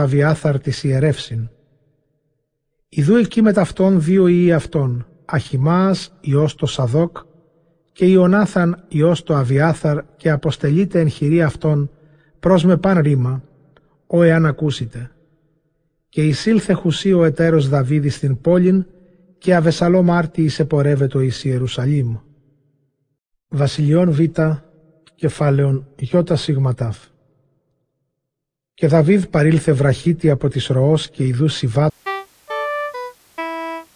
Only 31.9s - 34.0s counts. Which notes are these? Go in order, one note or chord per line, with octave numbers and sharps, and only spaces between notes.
G4
A4 D5
B4
E4